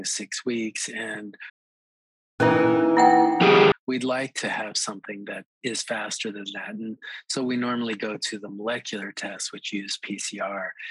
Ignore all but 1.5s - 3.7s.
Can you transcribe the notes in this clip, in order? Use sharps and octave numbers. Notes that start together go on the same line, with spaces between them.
E3 A#3 C#4 D#4 E4
E4 F#5 G5
F3 G4 G#4